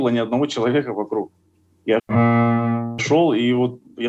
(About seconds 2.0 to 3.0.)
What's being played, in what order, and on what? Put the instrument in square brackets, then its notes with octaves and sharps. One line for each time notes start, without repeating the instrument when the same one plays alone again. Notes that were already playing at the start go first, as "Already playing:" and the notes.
[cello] A#2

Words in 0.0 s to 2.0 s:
было ни одного человека вокруг. Я